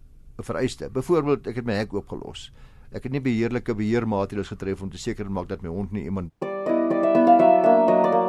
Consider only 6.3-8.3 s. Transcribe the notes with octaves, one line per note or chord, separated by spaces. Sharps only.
G3 D5
B3 E4 D#5
G3 D5
E5
B3 E4 E5
F5
F#3 E5
A#3 D4 E5
F#3 D#5
D5
A#3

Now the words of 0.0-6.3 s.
'n vereiste. Byvoorbeeld, ek het my hek oopgelos. Ek het nie beheerlike beheermaatreëls getref om te seker maak dat my hond nie iemand